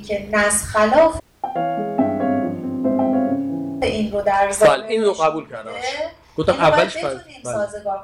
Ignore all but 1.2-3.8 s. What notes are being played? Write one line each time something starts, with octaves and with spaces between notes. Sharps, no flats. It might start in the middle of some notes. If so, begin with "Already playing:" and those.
G5
E3 C#5 F5
G#3
G2 E5 G5
G#1 C#5 F5
F3
C4
G#2 C5 E5
E5 G5
G#1
C#5 F5
C#3
E3